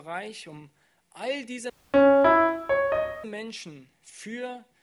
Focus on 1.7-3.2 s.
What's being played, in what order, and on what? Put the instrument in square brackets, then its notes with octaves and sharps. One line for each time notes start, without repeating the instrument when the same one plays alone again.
[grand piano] C#4
E4
C#5
D#5